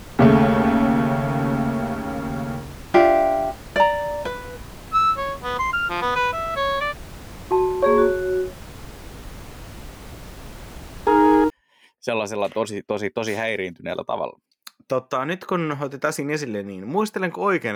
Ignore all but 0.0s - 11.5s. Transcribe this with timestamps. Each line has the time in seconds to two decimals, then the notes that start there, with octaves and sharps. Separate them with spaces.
0.19 D#2 C#3 A3
2.94 D4 F4 G4 E5
3.76 D5 A#5
4.25 B4
4.93 E6
5.17 C#5
5.43 B3
5.59 C6
5.73 F6
5.90 F3
6.02 B3
6.16 B4
6.33 E5
6.56 C#5
6.81 D5
7.51 F#4 A5
7.82 A#3 G#4 C#5 C#6
7.98 F#4
11.07 D#4 G#4 A#4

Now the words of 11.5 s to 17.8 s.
sellaisella tosi, tosi, tosi häiriintyneellä tavalla. Tota, nyt kun otit asian esille, niin muistelenko oikein,